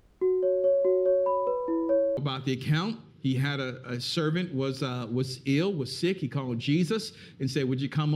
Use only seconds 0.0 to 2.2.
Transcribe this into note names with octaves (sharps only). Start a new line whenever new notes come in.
F#4
C#5
C#5
F#4
C#5
B5
B4
E4
C#5